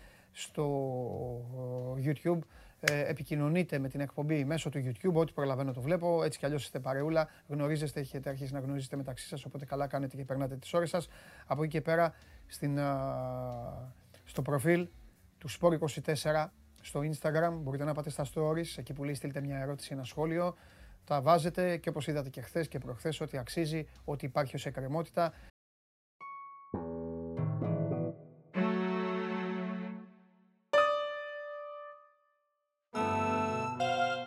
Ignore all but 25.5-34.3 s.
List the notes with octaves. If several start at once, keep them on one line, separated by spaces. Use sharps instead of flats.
C#6
E2
A2 C3 D#3
G#2 E3 D4
B2
F#3 A3
D5 D#6
G1 F2 A3 B3 A5 E6
B2
C5 F5 F#5